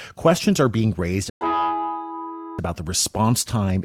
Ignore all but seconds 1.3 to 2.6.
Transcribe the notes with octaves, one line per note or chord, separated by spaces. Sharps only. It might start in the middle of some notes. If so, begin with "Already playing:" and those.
E4 G#4 B5